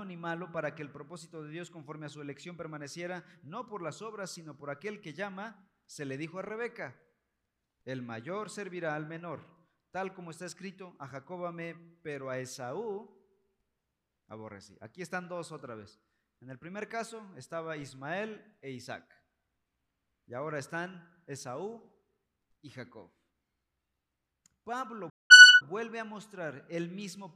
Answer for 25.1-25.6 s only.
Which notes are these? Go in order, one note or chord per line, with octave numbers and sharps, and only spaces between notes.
F#6